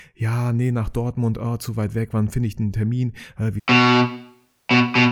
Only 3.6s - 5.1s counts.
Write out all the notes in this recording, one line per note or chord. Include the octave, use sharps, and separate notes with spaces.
B2
B2
B2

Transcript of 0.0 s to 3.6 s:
Ja, nee, nach Dortmund, oh, zu weit weg, wann finde ich einen Termin, äh, wie